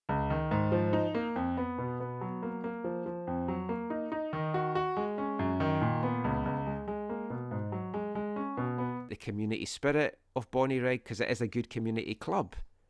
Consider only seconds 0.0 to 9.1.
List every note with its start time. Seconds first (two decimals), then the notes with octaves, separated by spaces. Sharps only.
0.09 C#2
0.30 D#3
0.51 G#2
0.72 F3
0.93 D#4
1.15 A#3
1.36 F2
1.57 B3
1.78 B2
2.00 B3
2.21 F#3
2.43 A#3
2.64 A#3
2.84 F3
3.06 F3
3.27 F2
3.48 F#3
3.69 A#3
3.90 D#4
4.12 D#4
4.33 D#3
4.54 F#4
4.75 F#4
4.97 G#3
5.18 C#4
5.39 F#2
5.60 D#3
5.82 A#2
6.03 B3
6.24 C#2
6.45 C#2
6.67 G#3
6.88 G#3
7.09 A#3
7.30 B2
7.51 G#2
7.72 F#3
7.94 G#3
8.15 G#3
8.36 C#4
8.57 B2
8.78 B3